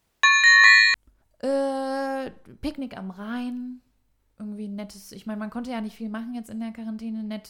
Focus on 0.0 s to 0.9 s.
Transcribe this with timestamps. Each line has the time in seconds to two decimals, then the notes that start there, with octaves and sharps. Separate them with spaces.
0.23 C#6 A6
0.44 A#6
0.64 C#6 B6